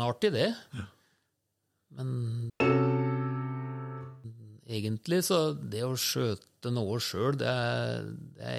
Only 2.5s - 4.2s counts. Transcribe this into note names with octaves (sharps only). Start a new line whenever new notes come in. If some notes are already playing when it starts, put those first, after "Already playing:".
C3 C#4 F#4 A4 A5 E7